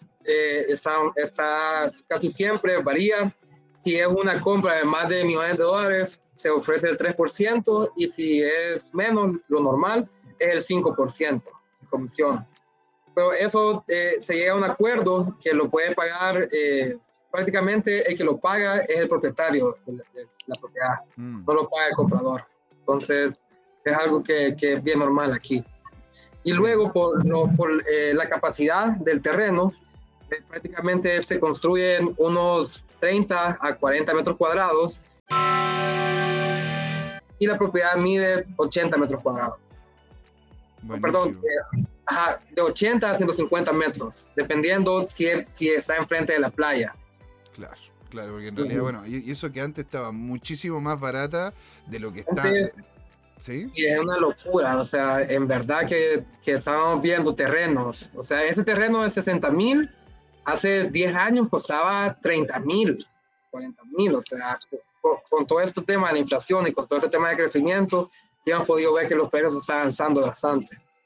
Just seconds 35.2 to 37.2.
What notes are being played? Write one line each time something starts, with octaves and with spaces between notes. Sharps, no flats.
D#2 G3 F#4 D5 G5 C6 E6